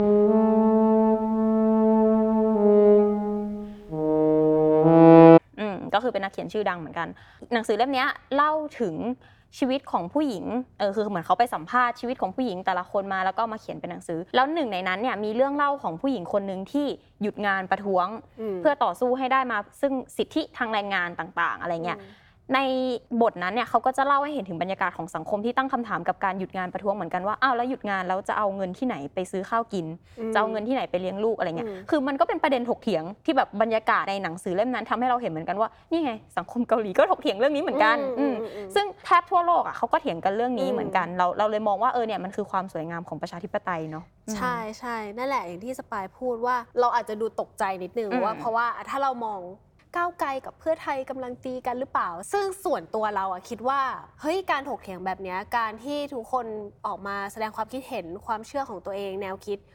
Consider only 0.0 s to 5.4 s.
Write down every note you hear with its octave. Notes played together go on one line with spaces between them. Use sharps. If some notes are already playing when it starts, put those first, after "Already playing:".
Already playing: G#3
A3
A3
G#3
D#3
E3